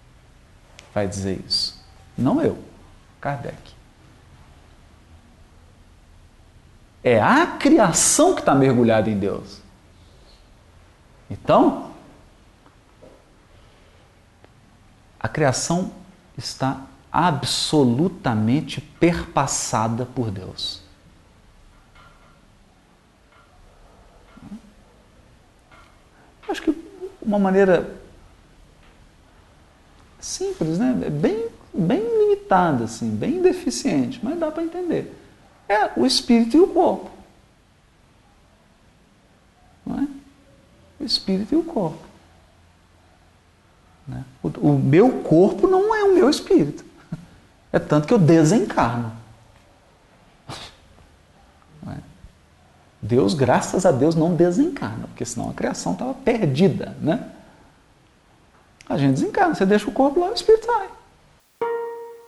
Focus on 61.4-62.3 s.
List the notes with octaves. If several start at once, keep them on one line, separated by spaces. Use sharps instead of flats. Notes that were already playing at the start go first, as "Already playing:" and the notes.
A#4